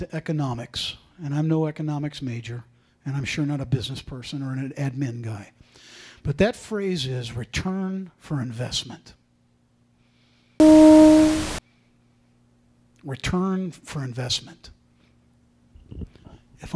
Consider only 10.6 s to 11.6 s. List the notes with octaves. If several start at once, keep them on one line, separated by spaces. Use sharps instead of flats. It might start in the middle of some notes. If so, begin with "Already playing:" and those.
Already playing: D#4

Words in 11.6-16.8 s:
Return for investment. If